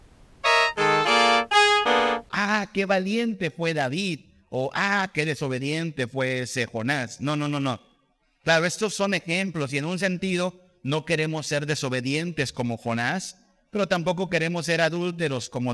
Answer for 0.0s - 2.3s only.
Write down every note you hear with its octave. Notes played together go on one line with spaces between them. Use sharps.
A#4 C#5 D#5 E5 A#5
D#3 G#3 A4
A#3 F4 G#4 A4 D5
G#4
A#3 B3 D4 G#4 A4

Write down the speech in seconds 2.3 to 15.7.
ah, qué valiente fue David, o ah, qué desobediente fue ese Jonás. No, no, no, no. Claro, estos son ejemplos y en un sentido no queremos ser desobedientes como Jonás, pero tampoco queremos ser adúlteros como